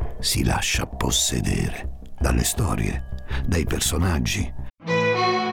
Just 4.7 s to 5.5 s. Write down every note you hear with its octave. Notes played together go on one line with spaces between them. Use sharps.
A2 E3 B4
F#4